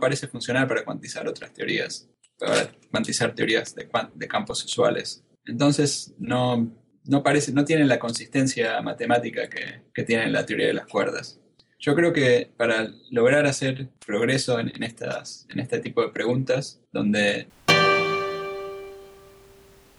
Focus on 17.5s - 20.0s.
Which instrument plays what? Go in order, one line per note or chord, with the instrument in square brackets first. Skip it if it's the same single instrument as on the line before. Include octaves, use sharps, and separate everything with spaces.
[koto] G4 D5